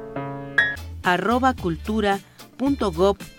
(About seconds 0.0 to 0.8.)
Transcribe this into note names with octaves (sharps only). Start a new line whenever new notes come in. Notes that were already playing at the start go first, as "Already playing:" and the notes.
Already playing: C#3 A3
C#3
G#6 A#6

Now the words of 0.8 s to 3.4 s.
arroba cultura punto gob